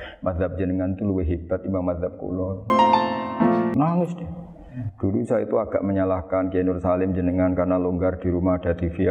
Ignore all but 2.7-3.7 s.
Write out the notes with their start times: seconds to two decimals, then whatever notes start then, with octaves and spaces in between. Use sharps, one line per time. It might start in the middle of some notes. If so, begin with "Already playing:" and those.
Already playing: A#2 A3 C4 C6
2.79 A#5
2.93 A5
3.40 A#2 F3 A3